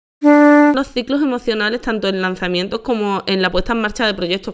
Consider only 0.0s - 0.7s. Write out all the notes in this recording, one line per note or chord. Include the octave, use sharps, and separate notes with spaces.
D4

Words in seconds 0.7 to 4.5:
los ciclos emocionales tanto en lanzamientos como en la puesta en marcha de proyectos